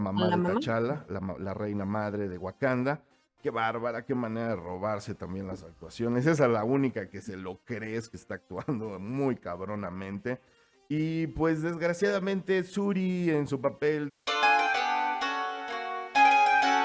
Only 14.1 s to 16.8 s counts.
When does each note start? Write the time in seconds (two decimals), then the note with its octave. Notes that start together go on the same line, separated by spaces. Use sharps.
14.27 D4 F4 A4 D5
14.43 G#5
14.59 G5
14.74 B3 D4 G4 F#5
15.21 C#4 F#4 A4 F#5
15.68 A#3 D#4 F#4
16.15 C#4 E4 G#4 G#5
16.25 G5
16.31 G#5
16.46 G5
16.62 C#4 F#4 A4 F#5